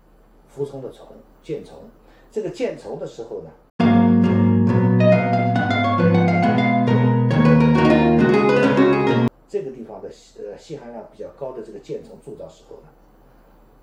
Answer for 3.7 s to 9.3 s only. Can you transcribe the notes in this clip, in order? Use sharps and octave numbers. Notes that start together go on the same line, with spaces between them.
G#2 F#3 A#3 F5
G#2 F#3 A#3
A#2 F#3 B3
D#5
A#2 F#3 B3 F5
F5
G#2 F3 B3 F#5
F5
C#5
G#2 F3 B3 B4
F#5
F5
B2 G#3 B3 F#5
F5
B2 G#3 B3 A#4
D#2 D#3 A#3 C#5
B4
A#4
D#2 D#3 A#3 F#4
D#4
F4
C#2 C#3 G#3 F#4
F#4
G#4
B4
B3
C#2 C#3 G#3 C#4
F#4
G#4
B2 A#3 A#4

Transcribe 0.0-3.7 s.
服从的从，剑从。这个剑从的时候呢，